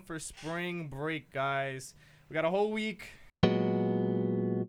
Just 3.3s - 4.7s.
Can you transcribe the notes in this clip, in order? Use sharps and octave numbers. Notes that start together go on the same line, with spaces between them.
A#2 F#3 G#3 B3